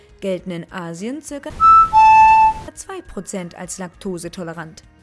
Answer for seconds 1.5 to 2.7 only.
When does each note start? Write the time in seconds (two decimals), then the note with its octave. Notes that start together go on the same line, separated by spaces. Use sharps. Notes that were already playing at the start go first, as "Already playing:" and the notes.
1.61 E6
1.93 A5